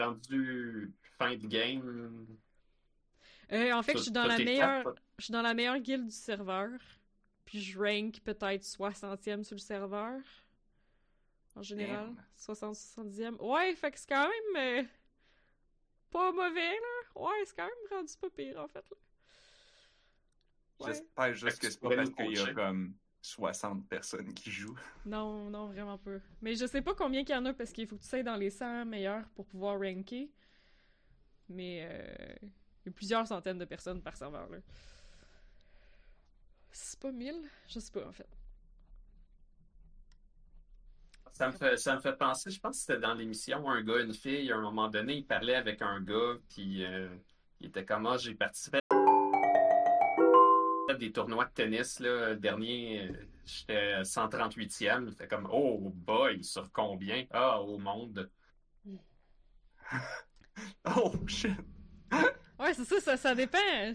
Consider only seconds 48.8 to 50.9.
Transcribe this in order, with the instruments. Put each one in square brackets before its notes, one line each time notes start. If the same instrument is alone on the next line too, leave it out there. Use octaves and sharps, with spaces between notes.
[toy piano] D4 G4 C5 B5
A5
G5
F5
E5
F5
F5
G5
E4 G4 B4
C6